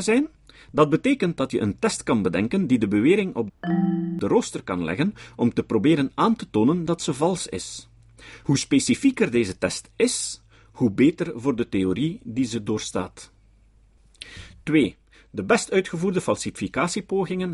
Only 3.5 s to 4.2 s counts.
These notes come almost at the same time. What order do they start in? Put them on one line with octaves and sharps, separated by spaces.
F3 E4 G3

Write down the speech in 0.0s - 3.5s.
zijn. Dat betekent dat je een test kan bedenken die de bewering op